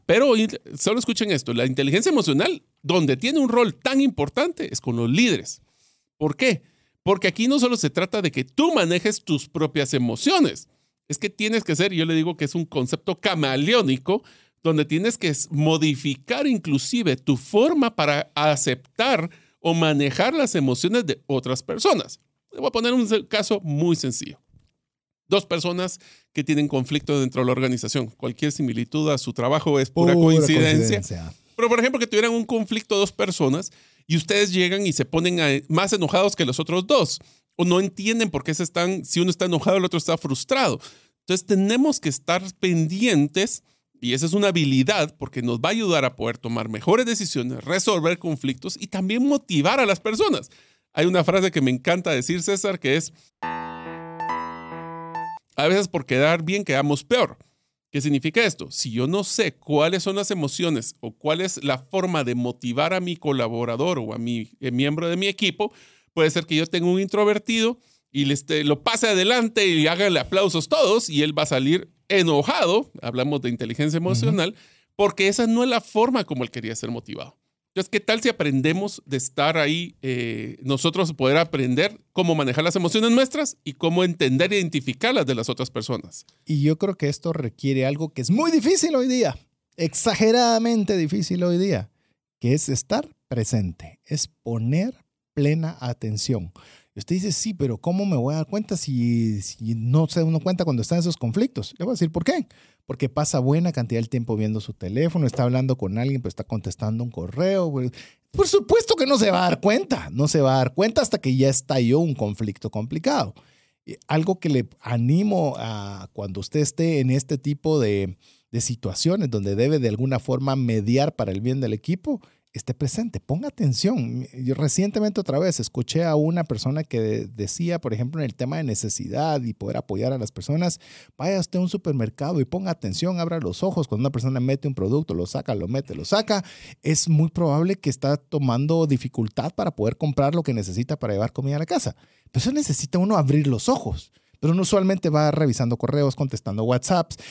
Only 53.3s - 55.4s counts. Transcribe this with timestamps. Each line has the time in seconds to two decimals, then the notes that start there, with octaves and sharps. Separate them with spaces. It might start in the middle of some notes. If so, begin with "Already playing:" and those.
53.43 E2 A5
53.86 E3
54.20 A5
54.29 E2 B5
54.72 E3
55.15 A5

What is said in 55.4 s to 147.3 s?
a veces por quedar bien quedamos peor. ¿Qué significa esto? Si yo no sé cuáles son las emociones o cuál es la forma de motivar a mi colaborador o a mi eh, miembro de mi equipo, puede ser que yo tenga un introvertido y este, lo pase adelante y háganle aplausos todos y él va a salir enojado, hablamos de inteligencia emocional, porque esa no es la forma como él quería ser motivado. Entonces, ¿qué tal si aprendemos de estar ahí, eh, nosotros poder aprender cómo manejar las emociones nuestras y cómo entender e identificar las de las otras personas? Y yo creo que esto requiere algo que es muy difícil hoy día, exageradamente difícil hoy día, que es estar presente, es poner plena atención. Usted dice, sí, pero ¿cómo me voy a dar cuenta si, no se da uno cuenta cuando están esos conflictos? Le voy a decir, ¿por qué? Porque pasa buena cantidad de tiempo viendo su teléfono, está hablando con alguien, pues está contestando un correo. Por supuesto que no se va a dar cuenta, no se va a dar cuenta hasta que ya estalló un conflicto complicado. Algo que le animo a cuando usted esté en este tipo de, de situaciones donde debe de alguna forma mediar para el bien del equipo, esté presente, ponga atención. Yo recientemente otra vez escuché a una persona que decía, por ejemplo, en el tema de necesidad y poder apoyar a las personas, vaya usted a un supermercado y ponga atención, abra los ojos, cuando una persona mete un producto, lo saca, lo mete, lo saca, es muy probable que está tomando dificultad para poder comprar lo que necesita para llevar comida a la casa. Pero eso necesita uno abrir los ojos pero no usualmente va revisando correos, contestando WhatsApps,